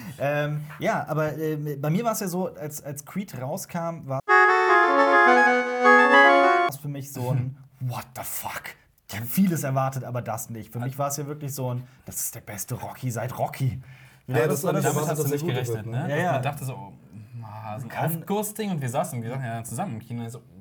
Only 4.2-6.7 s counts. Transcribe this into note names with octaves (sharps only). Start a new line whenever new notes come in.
F#4 G#4
F#4 A4
F4 G#4
A4
C#4
A4
F4
G#4
B3 F#5
G#5
B3 F#5
B3
G#4 C#6
A5
C#4
B5
F4 C#6
F#4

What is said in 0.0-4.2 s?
Ähm, ja, aber äh, bei mir war es ja so, als, als Creed rauskam, war